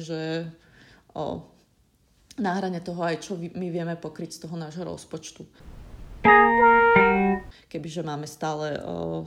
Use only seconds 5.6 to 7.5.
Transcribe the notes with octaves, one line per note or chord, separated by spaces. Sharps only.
A#3 G#4 A#5
A#4
G3 F#4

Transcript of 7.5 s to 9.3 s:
Kebyže máme stále o,